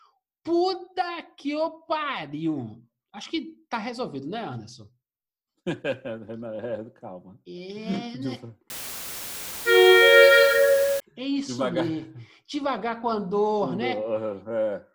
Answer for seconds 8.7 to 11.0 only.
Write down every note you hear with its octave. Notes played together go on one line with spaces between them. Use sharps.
F#4 A#4
C#5